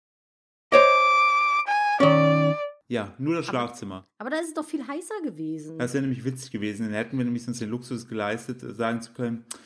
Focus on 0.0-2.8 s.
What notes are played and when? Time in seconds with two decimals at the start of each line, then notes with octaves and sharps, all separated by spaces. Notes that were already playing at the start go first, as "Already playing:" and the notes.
0.72 C5 C#5 D#5 D6
1.67 G#5
2.00 D#3 C#4 D5